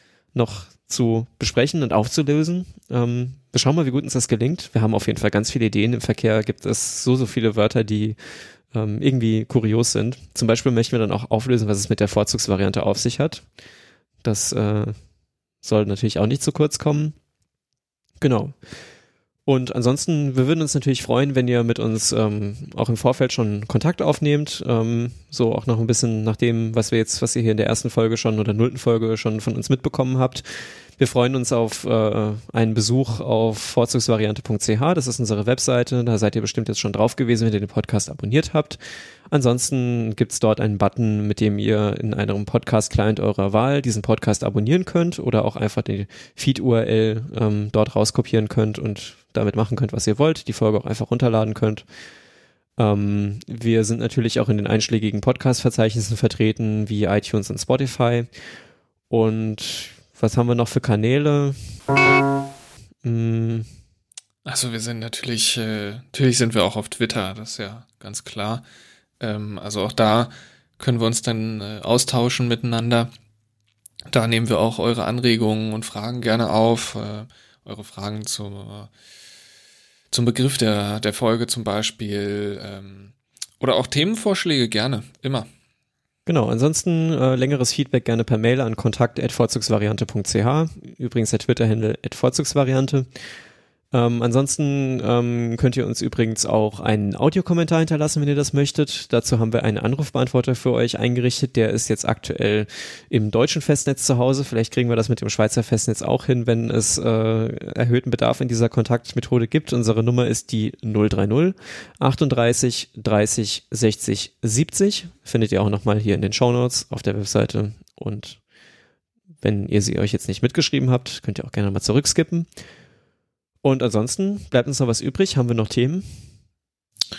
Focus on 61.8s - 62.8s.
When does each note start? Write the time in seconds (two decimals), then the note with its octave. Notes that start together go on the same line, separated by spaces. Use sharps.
61.89 C#3
61.97 F#4
62.06 C#3